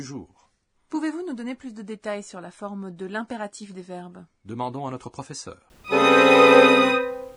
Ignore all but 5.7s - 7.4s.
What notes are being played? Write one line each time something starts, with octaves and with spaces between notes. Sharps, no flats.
C#3 G3 C4 A4 B4 D#6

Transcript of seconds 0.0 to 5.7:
jour. Pouvez-vous nous donner plus de détails sur la forme de l'impératif des verbes Demandons à notre professeur.